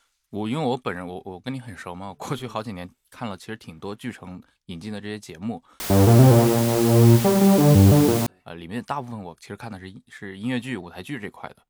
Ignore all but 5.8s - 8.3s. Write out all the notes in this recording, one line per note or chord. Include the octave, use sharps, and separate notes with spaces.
G2
A#2
C3
A#2
G3
G3
D3
G2
D3
A#2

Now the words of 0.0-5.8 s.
我因为我本人我我跟你很熟嘛，我过去好几年看了其实挺多剧城引进的这些节目，